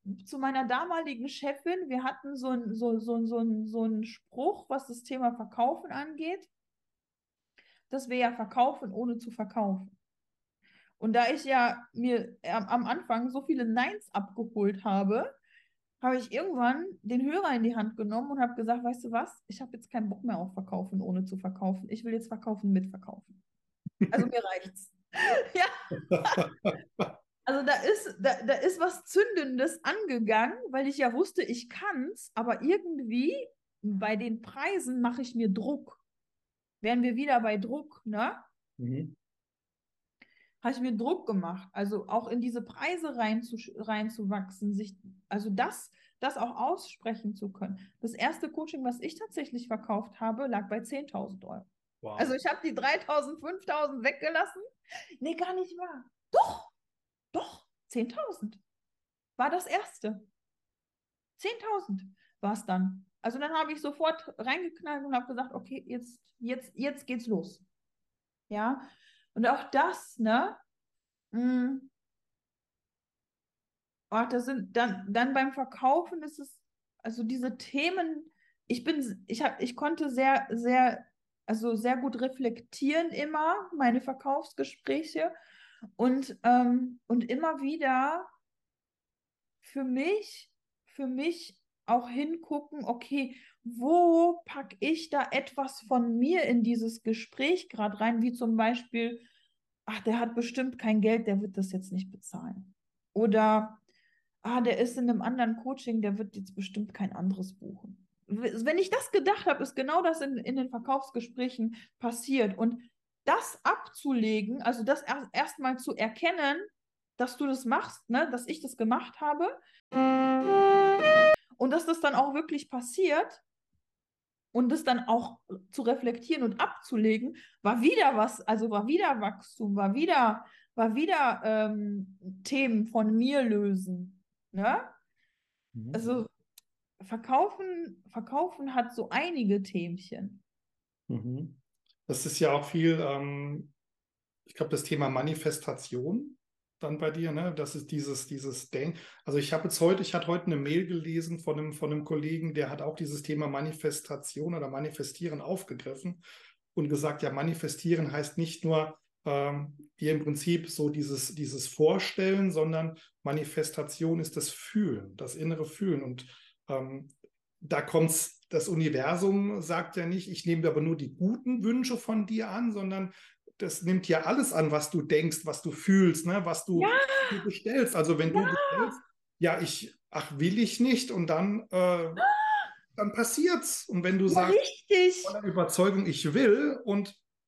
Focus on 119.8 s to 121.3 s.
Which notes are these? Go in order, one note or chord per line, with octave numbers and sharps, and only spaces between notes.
C4
G4
D#5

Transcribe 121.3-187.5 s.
und dass das dann auch wirklich passiert und das dann auch zu reflektieren und abzulegen, war wieder was, also war wieder Wachstum, war wieder, war wieder ähm, Themen von mir lösen, ne? Mhm. Also verkaufen, verkaufen hat so einige Themchen. Mhm. Das ist ja auch viel, ähm, ich glaube, das Thema Manifestation dann bei dir, ne? Das ist dieses, dieses Denk. Also ich habe jetzt heute, ich hatte heute eine Mail gelesen von einem, von einem Kollegen, der hat auch dieses Thema Manifestation oder Manifestieren aufgegriffen und gesagt, ja, manifestieren heißt nicht nur ähm, dir im Prinzip so dieses, dieses Vorstellen, sondern Manifestation ist das Fühlen, das innere Fühlen. Und ähm, da kommt's, das Universum sagt ja nicht, ich nehme aber nur die guten Wünsche von dir an, sondern das nimmt ja alles an, was du denkst, was du fühlst, ne, was du, ja. bestellst. Also wenn ja. du bestellst, ja, ich, ach, will ich nicht und dann, äh, dann passiert's. Und wenn du ja, sagst, richtig. voller Überzeugung, ich will und